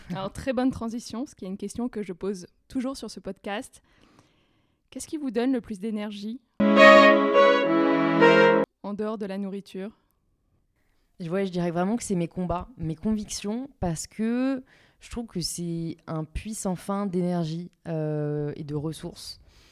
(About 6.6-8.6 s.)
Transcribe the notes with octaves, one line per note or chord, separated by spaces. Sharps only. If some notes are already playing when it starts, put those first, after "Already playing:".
Already playing: G#3 C#4 E4
C#5 D#5
B4 C#5
E3 G#3 C#4 E4
A#4 C5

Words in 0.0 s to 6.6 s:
Alors, très bonne transition, ce qui est une question que je pose toujours sur ce podcast. Qu'est-ce qui vous donne le plus d'énergie